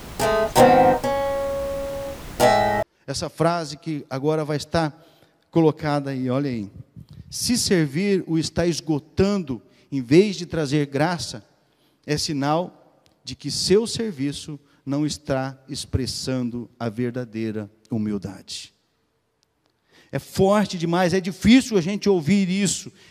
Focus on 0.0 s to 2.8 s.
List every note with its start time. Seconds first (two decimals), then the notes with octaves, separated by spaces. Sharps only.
0.20 G#3 A3 G#4
0.56 G#2 D#3 F3 G3 B3 C4
1.04 C#4
2.40 A2 G#3 A3 D#5 E5